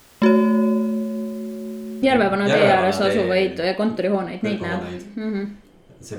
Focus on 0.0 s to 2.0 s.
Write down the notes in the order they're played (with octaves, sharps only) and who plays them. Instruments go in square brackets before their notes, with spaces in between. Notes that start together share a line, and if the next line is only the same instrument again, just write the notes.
[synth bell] A3 F#4 C#5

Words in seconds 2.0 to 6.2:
Järvevana tee ääres asuvaid kontorihooneid, neid näeb mm. -hmm. see